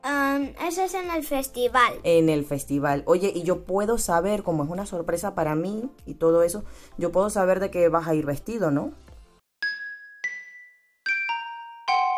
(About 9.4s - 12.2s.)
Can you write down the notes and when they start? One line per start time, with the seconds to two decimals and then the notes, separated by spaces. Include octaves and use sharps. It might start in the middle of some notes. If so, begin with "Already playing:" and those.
9.62 G#6
10.24 B6
11.06 G6 D7
11.29 A#5
11.88 F#5 G5 C6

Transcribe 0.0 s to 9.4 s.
Eso es en el festival. En el festival. Oye, y yo puedo saber, como es una sorpresa para mí y todo eso, yo puedo saber de qué vas a ir vestido, ¿no?